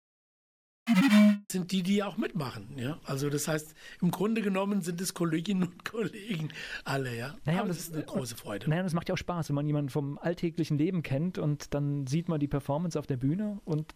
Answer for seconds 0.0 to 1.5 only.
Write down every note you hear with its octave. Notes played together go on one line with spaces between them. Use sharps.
A#3
F#3
C#4
G#3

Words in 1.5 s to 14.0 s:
sind die, die auch mitmachen. Ja? Also das heißt, im Grunde genommen sind es Kolleginnen und Kollegen alle. Ja? Naja, Aber das, das ist eine große Freude. Naja, das macht ja auch Spaß, wenn man jemanden vom alltäglichen Leben kennt und dann sieht man die Performance auf der Bühne und